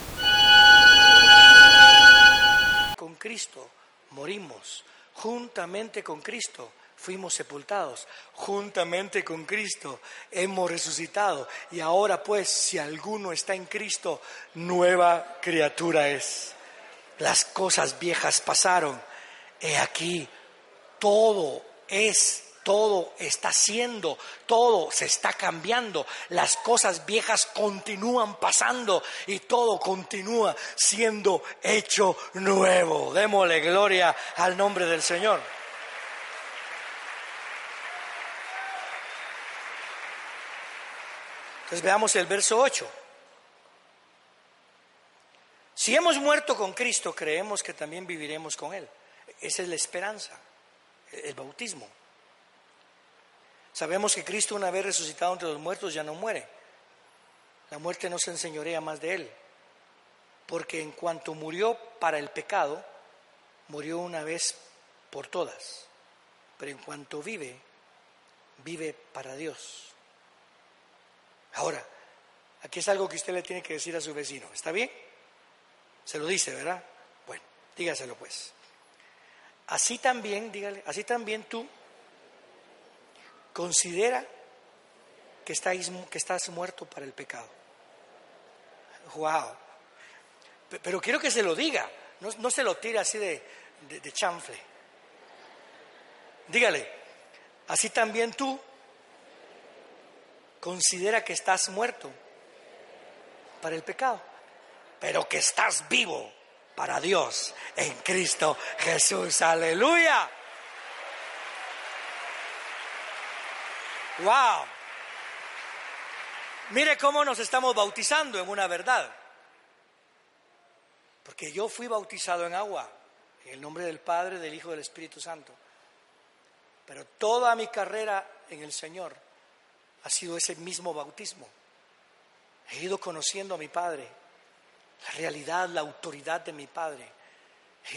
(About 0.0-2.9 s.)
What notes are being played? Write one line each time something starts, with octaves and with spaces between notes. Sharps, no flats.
G#5 F#6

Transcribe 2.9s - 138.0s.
con Cristo morimos. Juntamente con Cristo fuimos sepultados juntamente con Cristo, hemos resucitado y ahora pues si alguno está en Cristo, nueva criatura es. Las cosas viejas pasaron, he aquí, todo es todo está siendo, todo se está cambiando, las cosas viejas continúan pasando y todo continúa siendo hecho nuevo. Démosle gloria al nombre del Señor. Entonces veamos el verso 8. Si hemos muerto con Cristo, creemos que también viviremos con Él. Esa es la esperanza, el bautismo. Sabemos que Cristo una vez resucitado entre los muertos ya no muere. La muerte no se enseñorea más de Él. Porque en cuanto murió para el pecado, murió una vez por todas. Pero en cuanto vive, vive para Dios. Ahora, aquí es algo que usted le tiene que decir a su vecino. ¿Está bien? Se lo dice, ¿verdad? Bueno, dígaselo pues. Así también, dígale, así también tú considera que, estás muerto para el pecado. Wow. Pero quiero que se lo diga, no, se lo tire así de, de chanfle. Dígale, así también tú considera que estás muerto para el pecado, pero que estás vivo para Dios en Cristo Jesús. Aleluya. Wow. Mire cómo nos estamos bautizando en una verdad. Porque yo fui bautizado en agua, en el nombre del Padre, del Hijo y del Espíritu Santo. Pero toda mi carrera en el Señor sido ese mismo bautismo. He ido conociendo a mi Padre, la realidad, la autoridad de mi Padre. He